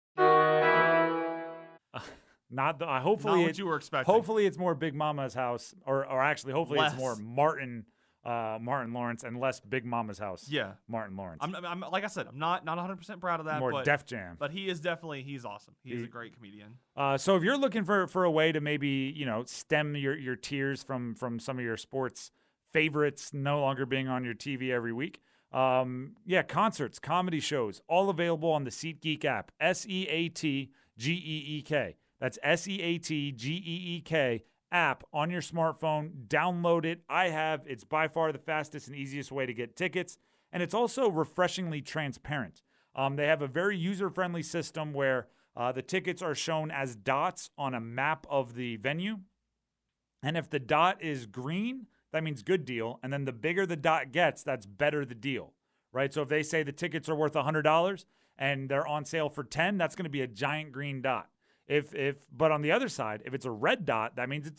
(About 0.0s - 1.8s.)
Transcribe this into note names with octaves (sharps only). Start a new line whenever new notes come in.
D#3 F#4
E3 E4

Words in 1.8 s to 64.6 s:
not the. Uh, hopefully, Not what it- you were expecting. hopefully it's more Big Momma's House, or or actually, hopefully it's more Martin uh, Martin Lawrence and less Big Momma's House. Yeah. Martin Lawrence. I'm, I'm like I said, I'm not not 100 percent proud of that. more but, Def Jam. But he is definitely he's awesome. He's He- a great comedian. Uh, so if you're looking for for a way to maybe you know stem your your tears from from some of your sports favorites no longer being on your TV every week, um, yeah, concerts, comedy shows, all available on the SeatGeek app. S E A T G E E K. That's S E A T G E E K app on your smartphone. Download it. I have. It's by far the fastest and easiest way to get tickets, and it's also refreshingly transparent. Um, they have a very user friendly system where uh, the tickets are shown as dots on a map of the venue. And if the dot is green, that means good deal. And then the bigger the dot gets, that's better the deal, right? So if they say the tickets are worth $100 and they're on sale for 10, that's going to be a giant green dot. If if but on the other side, if it's a red dot, that means it's